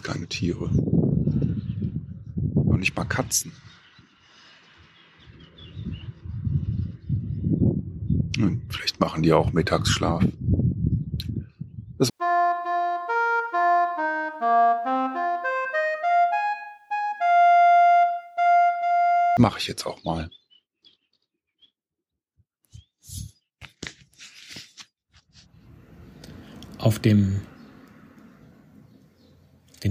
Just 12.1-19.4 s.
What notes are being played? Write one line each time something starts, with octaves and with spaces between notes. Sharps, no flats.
F4
F4
A#4
F4
D#4
A#3
C4
F4
C5
D#5
F5
G#5
G#5
F5
F5
F5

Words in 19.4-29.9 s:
mache ich jetzt auch mal. auf dem den